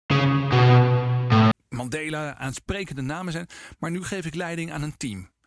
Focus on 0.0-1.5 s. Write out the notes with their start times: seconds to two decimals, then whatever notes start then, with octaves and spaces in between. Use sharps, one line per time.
0.11 C#3
0.52 B2
1.32 A2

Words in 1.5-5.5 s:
Mandela aansprekende namen zijn. Maar nu geef ik leiding aan een team.